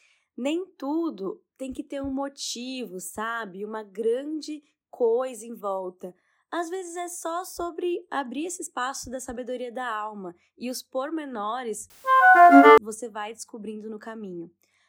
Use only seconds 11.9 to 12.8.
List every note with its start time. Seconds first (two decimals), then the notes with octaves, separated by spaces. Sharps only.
12.07 C5
12.21 F#5
12.35 F4 F5
12.51 C#4 F5
12.63 D4 A4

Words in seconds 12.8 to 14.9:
você vai descobrindo no caminho.